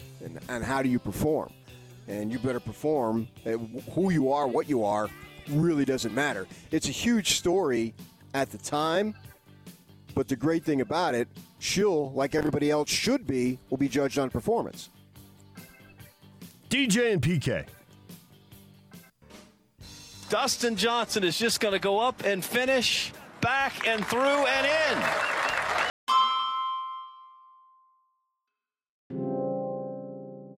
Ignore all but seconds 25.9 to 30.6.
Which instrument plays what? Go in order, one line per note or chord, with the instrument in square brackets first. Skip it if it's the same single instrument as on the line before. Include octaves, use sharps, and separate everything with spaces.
[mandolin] C6 D6 E6
[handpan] C#3 E3 F3 G3 C4